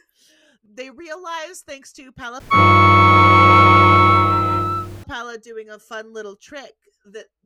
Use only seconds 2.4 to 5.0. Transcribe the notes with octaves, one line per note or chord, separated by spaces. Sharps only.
G2 D#3 F3 C#6 E6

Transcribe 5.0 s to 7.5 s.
Palla doing a fun little trick, that